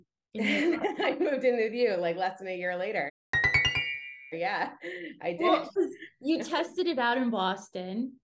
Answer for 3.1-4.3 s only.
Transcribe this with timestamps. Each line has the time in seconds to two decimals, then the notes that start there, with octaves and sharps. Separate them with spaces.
3.33 A#6
3.44 B6
3.54 C#7
3.65 F7
3.75 D7